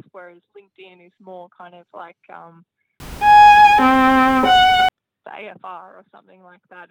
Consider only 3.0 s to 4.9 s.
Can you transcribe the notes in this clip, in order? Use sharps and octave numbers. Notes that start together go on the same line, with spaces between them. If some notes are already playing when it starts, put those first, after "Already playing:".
G#5
C4
F#5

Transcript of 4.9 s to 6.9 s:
the AFR or something like that.